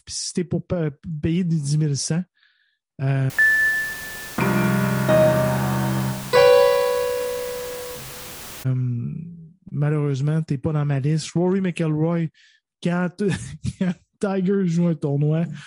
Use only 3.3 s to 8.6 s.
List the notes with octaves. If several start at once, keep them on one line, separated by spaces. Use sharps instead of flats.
A6
C#2 G2 C3 F3 D7
E2 F#3 D#5
B4 C#5 G5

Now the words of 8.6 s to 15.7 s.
malheureusement, tu n'es pas dans ma liste. Rory McElroy, quand, Tiger joue un tournoi.